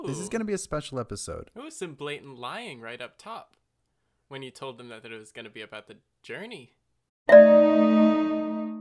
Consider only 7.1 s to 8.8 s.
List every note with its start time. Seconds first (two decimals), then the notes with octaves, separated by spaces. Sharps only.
7.29 A3 D#4 D5 E5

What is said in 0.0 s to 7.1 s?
This is going to be a special episode. It was some blatant lying right up top when you told them that it was going to be about the journey.